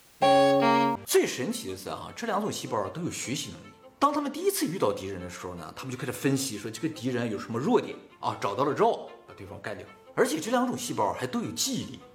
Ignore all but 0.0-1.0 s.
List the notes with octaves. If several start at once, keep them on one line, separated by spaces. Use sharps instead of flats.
C#3 C#5 G5
A#3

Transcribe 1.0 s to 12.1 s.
最神奇的是啊，这两种细胞都有学习能力。当他们第一次遇到敌人的时候呢，他们就开始分析说这个敌人有什么弱点啊，找到了之后把对方干掉。而且这两种细胞还都有记忆力。